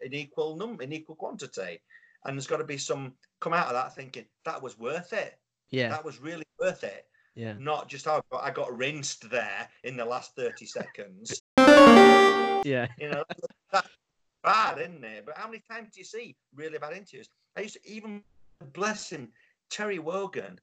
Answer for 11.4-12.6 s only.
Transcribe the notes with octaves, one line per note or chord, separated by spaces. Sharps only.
C4
D4
C#5
A#3
G4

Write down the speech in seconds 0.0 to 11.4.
in equal number, in equal quantity. And there's got to be some come out of that thinking that was worth it. Yeah. That was really worth it. Yeah. Not just oh, I got rinsed there in the last 30 seconds.